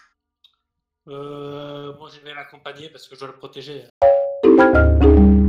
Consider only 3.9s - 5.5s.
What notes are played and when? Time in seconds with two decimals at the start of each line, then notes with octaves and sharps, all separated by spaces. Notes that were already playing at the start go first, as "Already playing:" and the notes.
4.02 C#5 F5 G5
4.43 C4 D#4 E4 G4 A4
4.58 C5 G5 B5 F6 G#6
4.73 D2 G#2 D#5 F6
5.01 D2 C#4 D#4 G#4
5.17 G3